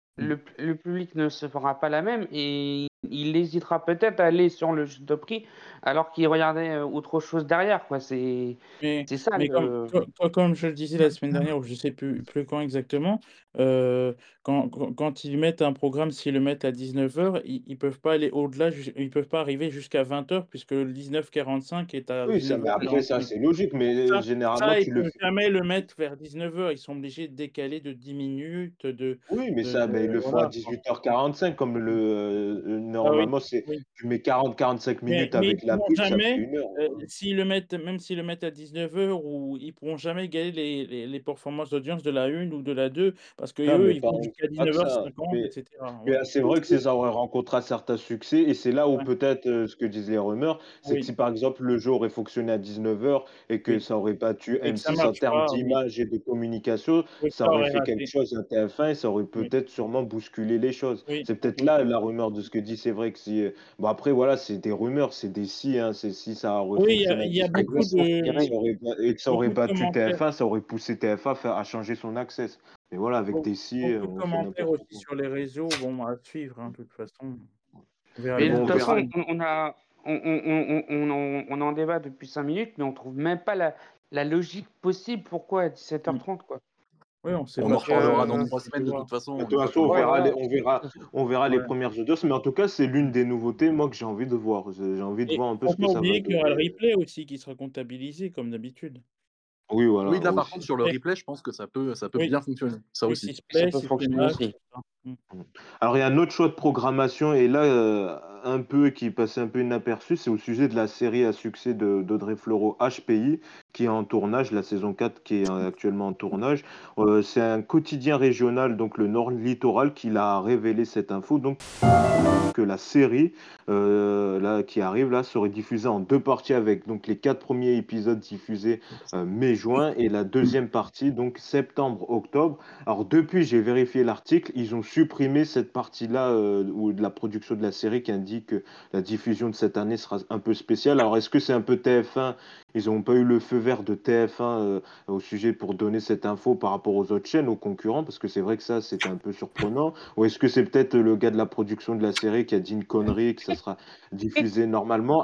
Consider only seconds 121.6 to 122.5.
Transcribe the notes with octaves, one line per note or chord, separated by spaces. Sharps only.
A1 F5
E5
G2 E3
D5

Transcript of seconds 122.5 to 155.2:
que la série euh, qui arrive là serait diffusée en deux parties avec donc les quatre premiers épisodes diffusés euh, mai-juin et la deuxième partie donc septembre-octobre. Alors depuis, j'ai vérifié l'article, ils ont supprimé cette partie-là ou de la production de la série qui indique que la diffusion de cette année sera un peu spéciale. Alors est-ce que c'est un peu TF1 Ils n'ont pas eu le feu vert de TF1 euh, au sujet pour donner cette info par rapport aux autres chaînes, aux concurrents, parce que c'est vrai que ça, c'est un peu surprenant. Ou est-ce que c'est peut-être le gars de la production de la série qui a dit une connerie, que ça sera diffusé normalement?